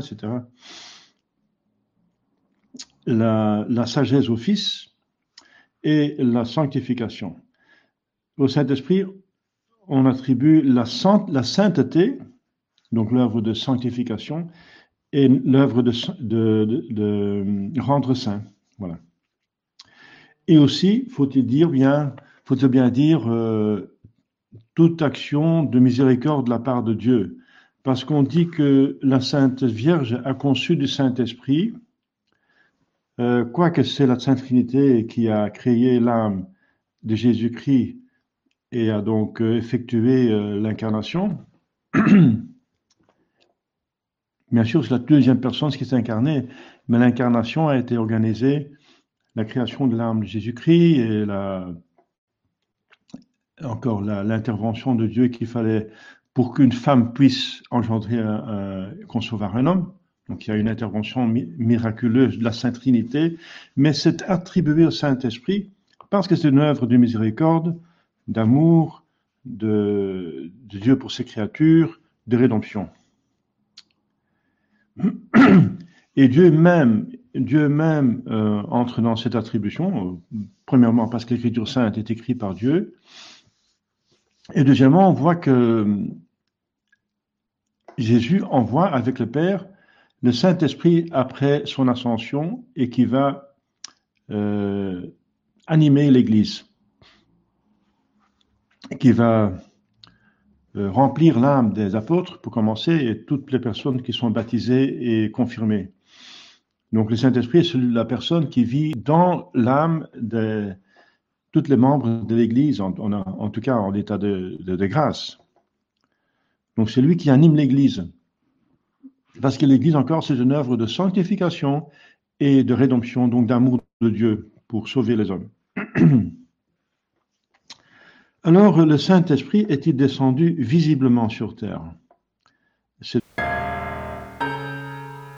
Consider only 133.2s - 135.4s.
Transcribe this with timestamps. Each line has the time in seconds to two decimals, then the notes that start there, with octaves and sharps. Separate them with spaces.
133.38 D#1 C#2 F5 G#6 C7
134.40 C#3 A4 A#5 G6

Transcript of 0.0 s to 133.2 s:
etc. La, sagesse au Fils et la sanctification. Au Saint-Esprit, on attribue la, la sainteté, donc l'œuvre de sanctification, et l'œuvre de, de, rendre saint. Voilà. Et aussi, faut-il dire bien, faut-il bien dire, euh, toute action de miséricorde de la part de Dieu. Parce qu'on dit que la Sainte Vierge a conçu du Saint-Esprit, euh, quoique c'est la Sainte Trinité qui a créé l'âme de Jésus-Christ et a donc euh, effectué euh, l'incarnation. Bien sûr, c'est la deuxième personne qui s'est incarnée, mais l'incarnation a été organisée, la création de l'âme de Jésus-Christ et la, encore l'intervention de Dieu qu'il fallait pour qu'une femme puisse engendrer, concevoir un homme. Donc il y a une intervention miraculeuse de la Sainte Trinité, mais c'est attribué au Saint-Esprit parce que c'est une œuvre de miséricorde, d'amour, de, Dieu pour ses créatures, de rédemption. Et Dieu même, Dieu même euh, entre dans cette attribution, euh, premièrement parce que l'Écriture sainte est écrite par Dieu, et deuxièmement, on voit que Jésus envoie avec le Père le Saint-Esprit après son ascension et qui va euh, animer l'Église, qui va euh, remplir l'âme des apôtres pour commencer et toutes les personnes qui sont baptisées et confirmées. Donc le Saint-Esprit c'est la personne qui vit dans l'âme des, tous les membres de l'Église, en, tout cas en état de, grâce. Donc c'est lui qui anime l'Église. Parce que l'Église encore, c'est une œuvre de sanctification et de rédemption, donc d'amour de Dieu pour sauver les hommes. Alors, le Saint-Esprit est-il descendu visiblement sur terre? C'est